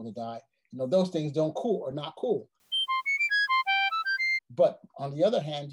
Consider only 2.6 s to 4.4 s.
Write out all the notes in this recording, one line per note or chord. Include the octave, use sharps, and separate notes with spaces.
G7
C6
C#7
D7
G#6
C6
G5
E6
G6
C7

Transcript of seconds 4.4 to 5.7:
But on the other hand,